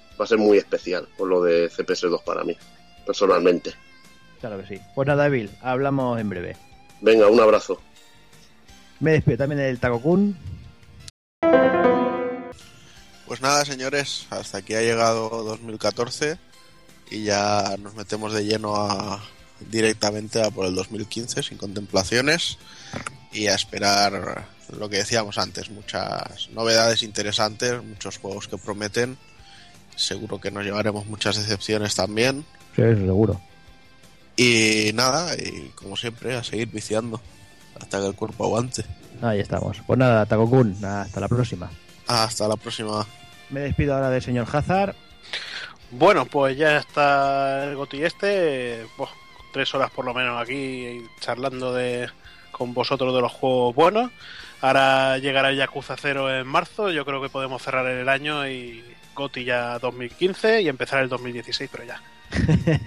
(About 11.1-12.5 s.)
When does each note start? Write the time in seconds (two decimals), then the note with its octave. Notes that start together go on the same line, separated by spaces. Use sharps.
11.43 E4
11.53 C4
11.63 C4
11.74 F4
11.84 B3